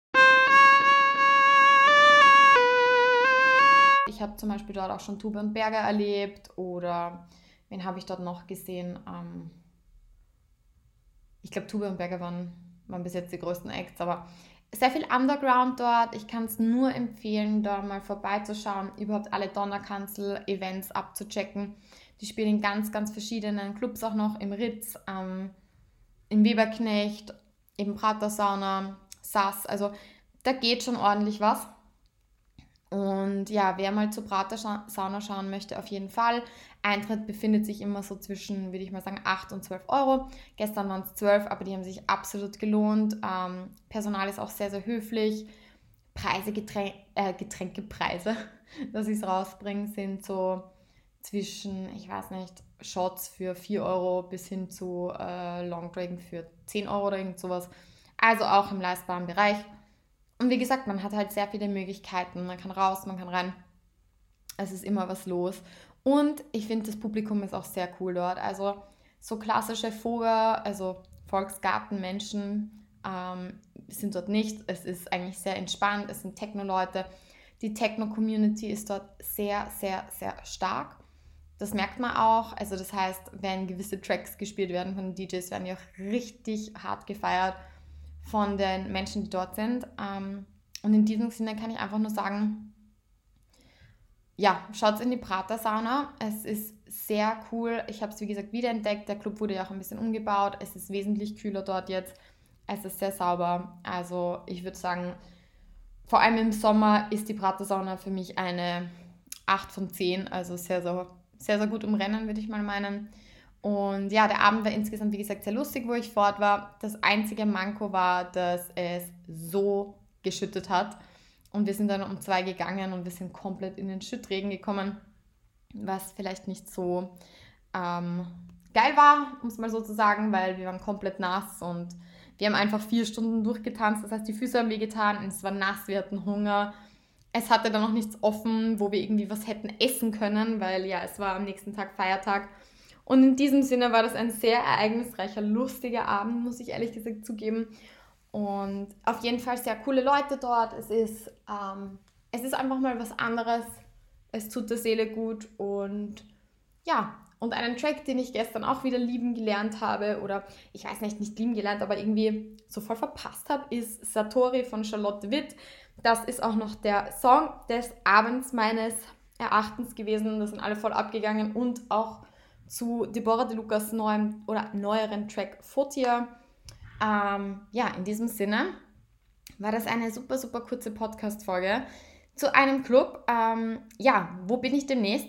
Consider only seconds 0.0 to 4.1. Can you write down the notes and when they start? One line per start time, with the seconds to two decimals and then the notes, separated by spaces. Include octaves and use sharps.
0.15 C5
0.50 C#5
0.84 C#5
1.18 C#5
1.87 D5
2.21 C#5
2.56 B4
3.24 C5
3.59 C#5